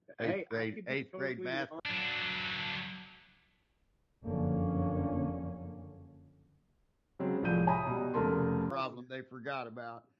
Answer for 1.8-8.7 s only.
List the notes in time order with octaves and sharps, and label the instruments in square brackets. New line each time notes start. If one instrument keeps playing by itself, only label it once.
[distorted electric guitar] F#3 D4
[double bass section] F#1 F2 D3 A#3 C#4
[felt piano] C#3 F#3 G#3 C4
C2 A2 F3 G#3 G6 D#7
C#5 E5 G#5 A#5 B5 D#6
B2 G3
F1 C#3 A3 A#4 A5 C6